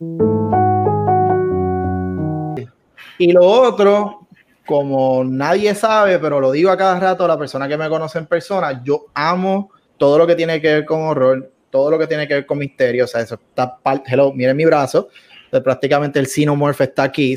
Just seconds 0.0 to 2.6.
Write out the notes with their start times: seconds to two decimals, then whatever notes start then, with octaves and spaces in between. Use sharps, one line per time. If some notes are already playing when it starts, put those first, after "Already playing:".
Already playing: E3
0.19 G#2 A3 A4
0.52 G#2 F#4 F#5
0.85 D#3 G#4 G#5
1.07 F#4 F#5
1.19 F#3
1.29 F#4 F#5
1.51 F#2
1.84 F#2
2.17 D#3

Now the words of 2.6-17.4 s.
Sí. Y lo otro, como nadie sabe, pero lo digo a cada rato, la persona que me conoce en persona, yo amo todo lo que tiene que ver con horror, todo lo que tiene que ver con misterio. O sea, eso está Hello, miren mi brazo. Prácticamente el Xenomorph está aquí.